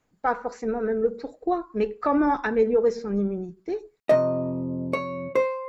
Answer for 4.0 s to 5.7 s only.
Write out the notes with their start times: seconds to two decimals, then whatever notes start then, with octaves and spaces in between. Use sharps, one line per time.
4.09 F2 C3 D#5
4.93 C#5
5.35 C5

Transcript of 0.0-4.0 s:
pas forcément même le pourquoi, mais comment améliorer son immunité